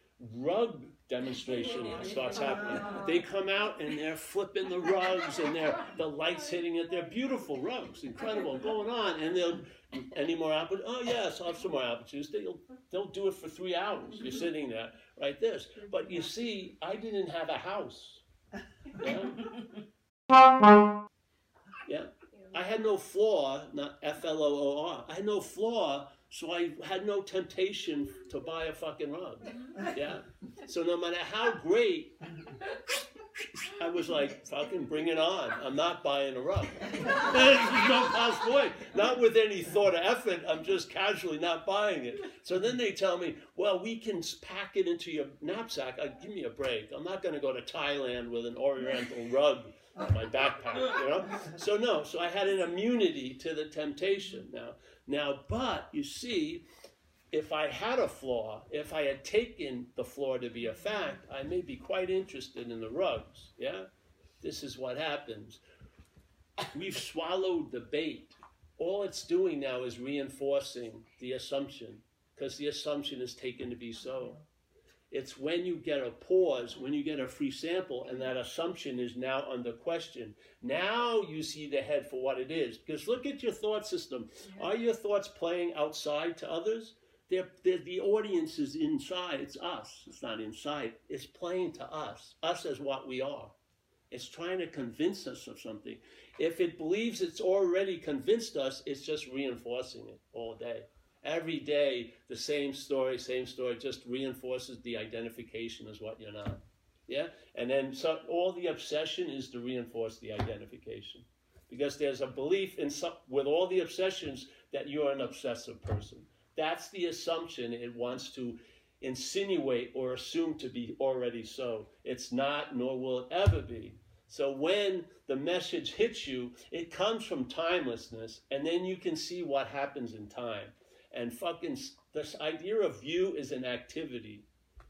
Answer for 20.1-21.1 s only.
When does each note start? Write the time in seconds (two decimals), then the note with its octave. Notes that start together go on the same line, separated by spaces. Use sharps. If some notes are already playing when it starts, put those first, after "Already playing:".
20.31 C4
20.62 G#3